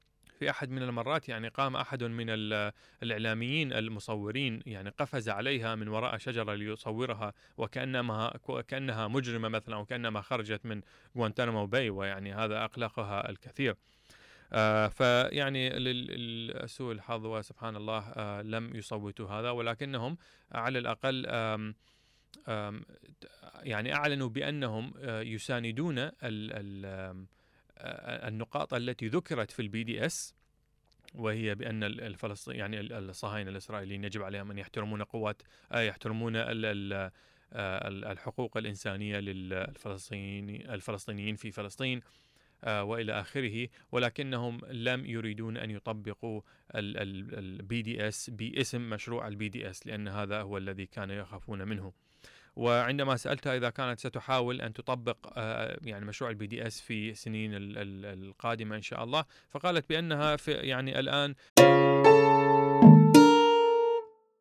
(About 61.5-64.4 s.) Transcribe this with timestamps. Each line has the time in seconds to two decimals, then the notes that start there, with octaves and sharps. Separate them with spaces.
61.57 C#3 F4 C5 C#5
62.04 A4 A5
62.82 D#3 G#3 A#3
63.14 D4 A#4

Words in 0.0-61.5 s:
في أحد من المرات يعني قام أحد من ال- الإعلاميين المصورين يعني قفز عليها من وراء شجرة ليصورها وكانما كانها مجرمة مثلا أو كأنما خرجت من غوانتنامو باي ويعني هذا أقلقها الكثير. آه فيعني لسوء الحظ وسبحان الله آه لم يصوتوا هذا ولكنهم على الأقل آم آم يعني أعلنوا بأنهم آه يساندون ال ال النقاط التي ذكرت في ال BDS وهي بأن ال- الفلسطين يعني ال- الصهاينة الإسرائيليين يجب عليهم أن يحترمون قوات آه، يحترمون آه، ال- الحقوق الإنسانية للفلسطينيين الفلسطينيين في فلسطين آه، وإلى آخره ولكنهم لم يريدون أن يطبقوا ال BDS باسم مشروع ال BDS لأن هذا هو الذي كانوا يخافون منه. وعندما سألتها إذا كانت ستحاول أن تطبق آه، يعني مشروع ال BDS في سنين ال- ال- القادمة إن شاء الله فقالت بأنها في يعني الآن